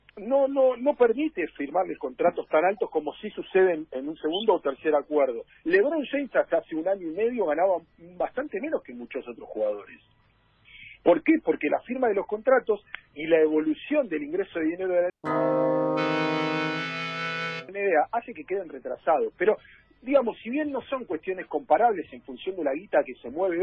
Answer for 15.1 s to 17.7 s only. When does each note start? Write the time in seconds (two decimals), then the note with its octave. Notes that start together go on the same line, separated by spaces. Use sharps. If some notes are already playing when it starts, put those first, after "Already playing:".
15.25 C3 D#3 B3 E5
15.96 E3 A4 B4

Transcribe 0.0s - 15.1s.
no no no permite firmarles contratos tan altos como sí suceden en un segundo o tercer acuerdo LeBron James hasta hace un año y medio ganaba bastante menos que muchos otros jugadores ¿Por qué? Porque la firma de los contratos y la evolución del ingreso de dinero de la